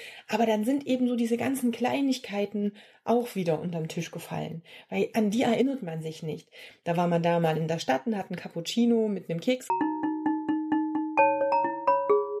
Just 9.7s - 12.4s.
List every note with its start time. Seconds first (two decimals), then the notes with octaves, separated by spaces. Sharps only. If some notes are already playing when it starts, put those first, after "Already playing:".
Already playing: F#4 A#5
9.81 D#4
10.03 D#4
10.26 D#4
10.49 D#4
10.72 D#4
10.95 D#4
11.17 C#5 A5
11.41 C#5
11.52 A#5
11.64 E4
11.87 C#5 B5
12.10 G#4